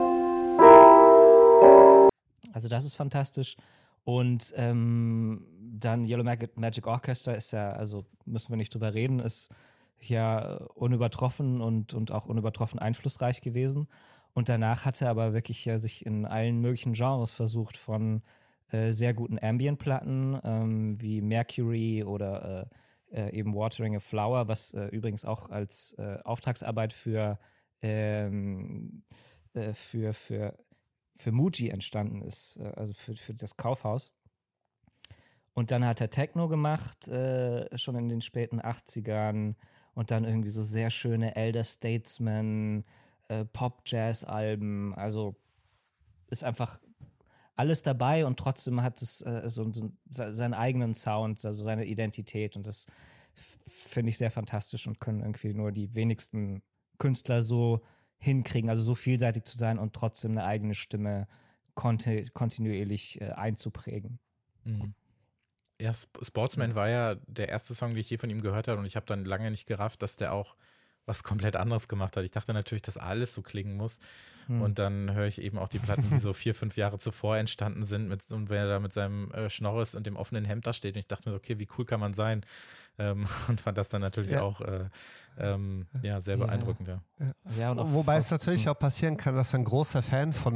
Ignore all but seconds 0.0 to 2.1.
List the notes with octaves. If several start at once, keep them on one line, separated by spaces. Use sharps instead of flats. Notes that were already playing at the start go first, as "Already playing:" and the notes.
Already playing: C4 F4 C5
E4 G4 A#4 E5
G3 C#4 G4 C5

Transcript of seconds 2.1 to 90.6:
Also das ist fantastisch. Und ähm, dann Yellow Mag Magic Orchestra ist ja, also müssen wir nicht drüber reden, ist ja unübertroffen und, und auch unübertroffen einflussreich gewesen. Und danach hat er aber wirklich ja sich in allen möglichen Genres versucht, von äh, sehr guten Ambient-Platten ähm, wie Mercury oder äh, äh, eben Watering a Flower, was äh, übrigens auch als äh, Auftragsarbeit für, ähm, äh, für, für, für Muji entstanden ist, äh, also für, für das Kaufhaus. Und dann hat er Techno gemacht, äh, schon in den späten 80ern. Und dann irgendwie so sehr schöne Elder Statesman, äh, Pop-Jazz-Alben. Also ist einfach alles dabei und trotzdem hat es äh, so, so se- seinen eigenen Sound, also seine Identität. Und das finde ich sehr fantastisch und können irgendwie nur die wenigsten Künstler so hinkriegen, also so vielseitig zu sein und trotzdem eine eigene Stimme konti kontinuierlich äh, einzuprägen. Mhm. Ja, Sp- Sportsman war ja der erste Song, den ich je von ihm gehört habe und ich habe dann lange nicht gerafft, dass der auch was komplett anderes gemacht hat. Ich dachte natürlich, dass alles so klingen muss. Hm. Und dann höre ich eben auch die Platten, die so vier, fünf Jahre zuvor entstanden sind, mit, und wenn er da mit seinem äh, Schnorres und dem offenen Hemd da steht. Und ich dachte mir, so, okay, wie cool kann man sein? Ähm, und fand das dann natürlich Ja. auch äh, ähm, ja, sehr Ja. beeindruckend. Ja. Ja, und auch Wobei es natürlich auch passieren kann, dass er ein großer Fan von